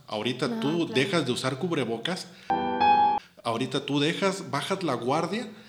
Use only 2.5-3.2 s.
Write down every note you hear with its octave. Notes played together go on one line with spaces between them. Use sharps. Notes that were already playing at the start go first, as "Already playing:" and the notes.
Already playing: E3 G3 B3 G5 A5
G#5